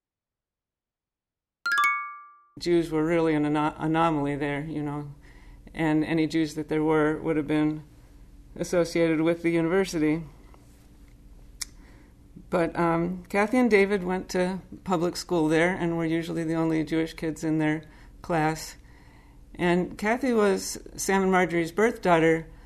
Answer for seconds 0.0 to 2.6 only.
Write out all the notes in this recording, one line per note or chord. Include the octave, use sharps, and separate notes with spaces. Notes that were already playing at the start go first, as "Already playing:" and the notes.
F6
G#6
D6
C#7